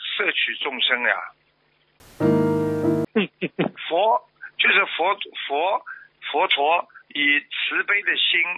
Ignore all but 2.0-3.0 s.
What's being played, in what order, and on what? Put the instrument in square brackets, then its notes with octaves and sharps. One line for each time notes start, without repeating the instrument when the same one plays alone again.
[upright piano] G#2 D#3 A#3 E4
D#3 A#3 E4